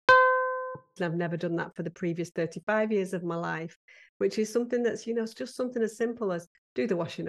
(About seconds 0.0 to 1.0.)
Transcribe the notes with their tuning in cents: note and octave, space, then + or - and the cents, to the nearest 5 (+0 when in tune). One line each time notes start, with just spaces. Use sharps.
C5 -35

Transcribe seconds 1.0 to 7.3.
And I've never done that for the previous 35 years of my life, which is something that's, you know, it's just something as simple as do the washing